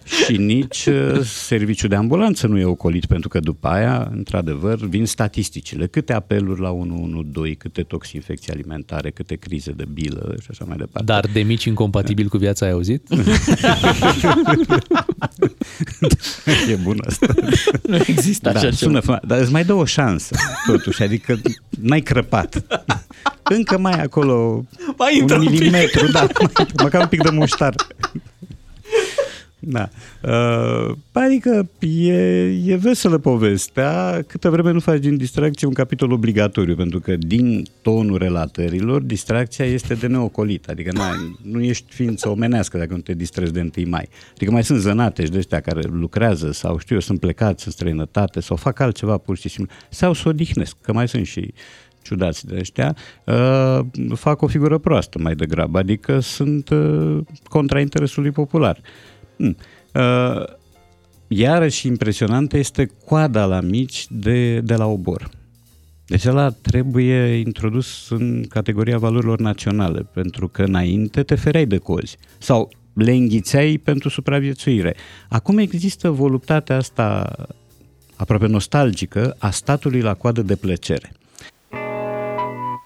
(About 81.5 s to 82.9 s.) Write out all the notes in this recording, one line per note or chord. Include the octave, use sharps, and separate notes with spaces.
B2 G#3 D4
B5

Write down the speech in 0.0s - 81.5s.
și nici uh, serviciul de ambulanță nu e ocolit, pentru că după aia, într-adevăr, vin statisticile. Câte apeluri la 112, câte toxinfecții alimentare, câte crize de bilă și așa mai departe. Dar de mici incompatibil cu viața ai auzit? e bun asta. Nu există așa da, sună ceva. Dar îți mai dă o șansă, totuși, adică n-ai crăpat. Încă mai ai acolo mai un milimetru, da, măcar un pic de muștar. Da. Uh, adică e, e veselă povestea, câtă vreme nu faci din distracție un capitol obligatoriu, pentru că din tonul relatărilor, distracția este de neocolit, adică n nu ești ființă omenească dacă nu te distrezi de 1 mai. Adică mai sunt zănate și de ăștia care lucrează sau știu eu, sunt plecați în străinătate sau fac altceva pur și simplu, sau se odihnesc, că mai sunt și ciudați de ăștia, uh, fac o figură proastă mai degrabă, adică sunt uh, contra interesului popular. Hmm. Uh, iarăși impresionantă este coada la mici de, de la obor. Deci ăla trebuie introdus în categoria valorilor naționale, pentru că înainte te fereai de cozi sau le înghițeai pentru supraviețuire. Acum există voluptatea asta aproape nostalgică a statului la coadă de plăcere.